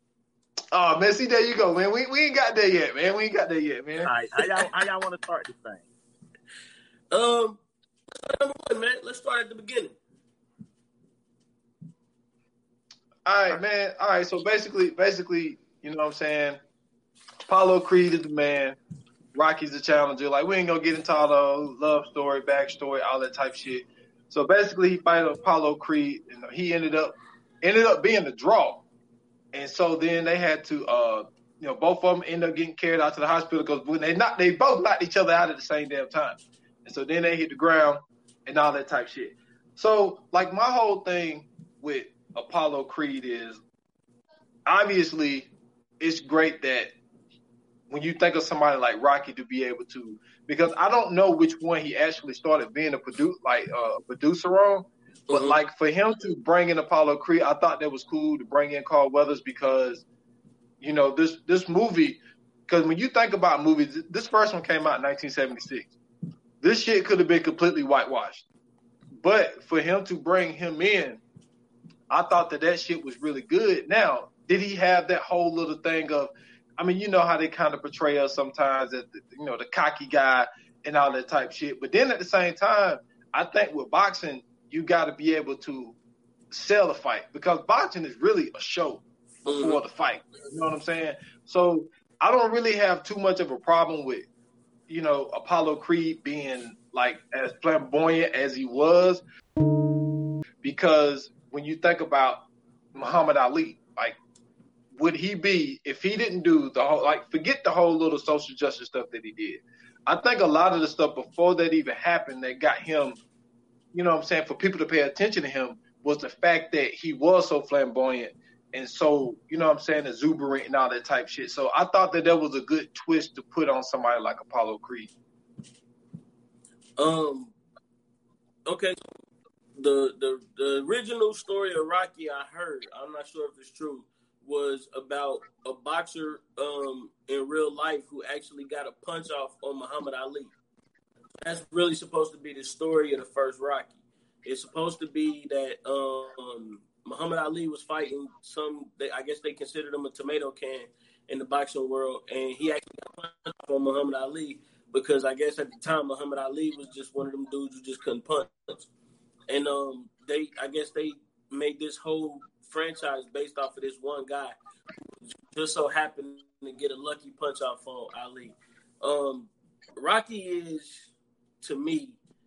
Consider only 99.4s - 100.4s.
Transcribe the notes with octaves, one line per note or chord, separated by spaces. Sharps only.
D3 D#4